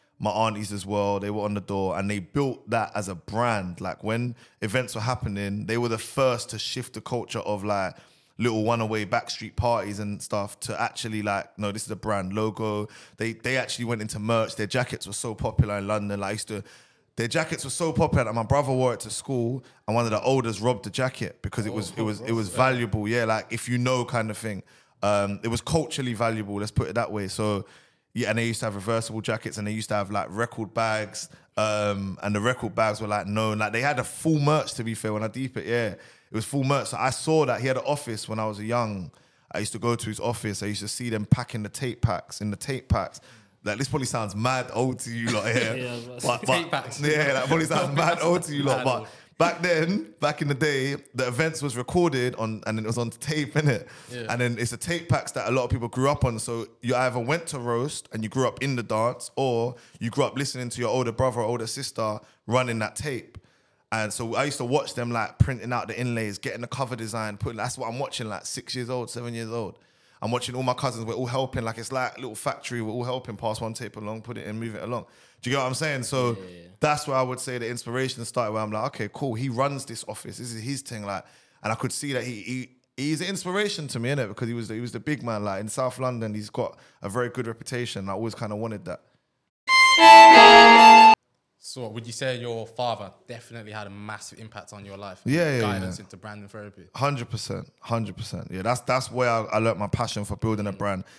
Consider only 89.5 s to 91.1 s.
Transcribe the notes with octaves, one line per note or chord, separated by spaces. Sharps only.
C6
E4 A5
A#3 G#4
A5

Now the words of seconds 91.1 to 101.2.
So would you say your father definitely had a massive impact on your life? Yeah, yeah, Guidance yeah. into branding therapy. Hundred percent, hundred percent. Yeah, that's that's where I, I learnt my passion for building a brand